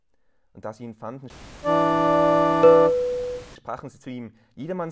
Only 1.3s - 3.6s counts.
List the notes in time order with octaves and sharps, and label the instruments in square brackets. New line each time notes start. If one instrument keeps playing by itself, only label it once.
[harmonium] E3 D4 D5
[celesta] B4